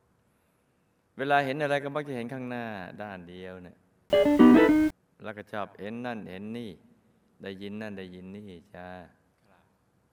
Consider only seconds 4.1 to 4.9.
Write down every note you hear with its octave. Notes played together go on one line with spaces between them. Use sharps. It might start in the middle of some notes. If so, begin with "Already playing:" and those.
G#4 D5
D4
B3 D#4 G4
D#4 E4 G#4 A4 B4
D#4